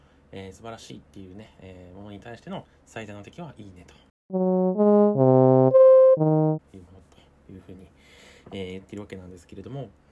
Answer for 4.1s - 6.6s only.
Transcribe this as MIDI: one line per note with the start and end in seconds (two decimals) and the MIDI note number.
4.32 4.70 54
4.76 5.11 56
5.16 5.69 48
5.71 6.13 72
6.18 6.53 51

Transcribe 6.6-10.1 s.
いうものというふうに、えー言ってるわけなんですけれども